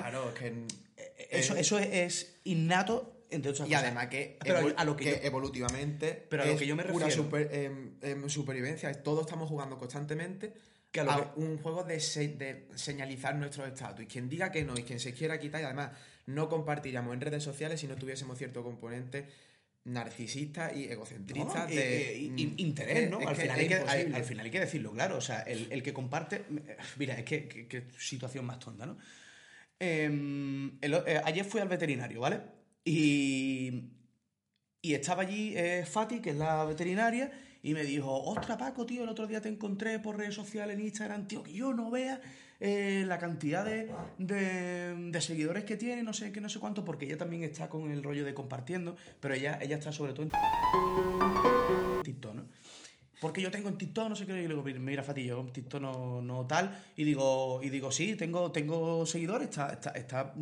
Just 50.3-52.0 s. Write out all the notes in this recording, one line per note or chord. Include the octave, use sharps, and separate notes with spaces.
G#5
A5
A#5
B5
F#3 C6
F#3
G2 D6
C#6
B3 C6
F#3